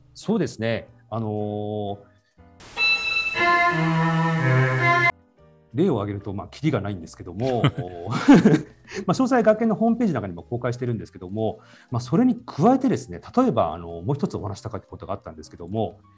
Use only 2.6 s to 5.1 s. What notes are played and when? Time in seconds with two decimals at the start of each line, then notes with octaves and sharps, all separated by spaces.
2.77 E6
3.33 F4
3.73 E3
4.39 C3
4.78 F4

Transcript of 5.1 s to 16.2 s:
例を挙げると、まあ、きりがないんですけども、まあ詳細、学研のホームページの中にも公開してるんですけども、まあ、それに加えてですね、例えばあのもう一つお話したかったことがあったんですけども、